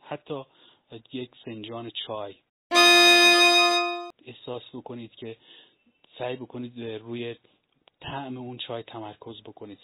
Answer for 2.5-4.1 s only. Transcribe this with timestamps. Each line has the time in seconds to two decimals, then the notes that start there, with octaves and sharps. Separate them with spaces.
2.73 F4 D#6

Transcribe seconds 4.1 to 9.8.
احساس بکنید که سعی بکنید روی طعم اون چای تمرکز بکنید.